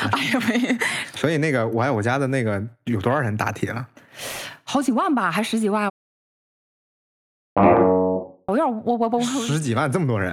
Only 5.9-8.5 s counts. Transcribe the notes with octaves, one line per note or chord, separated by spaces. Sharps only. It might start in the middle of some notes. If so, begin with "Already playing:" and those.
G2
F2
A#2
F#2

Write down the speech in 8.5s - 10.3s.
我有点我我我十几万这么多人？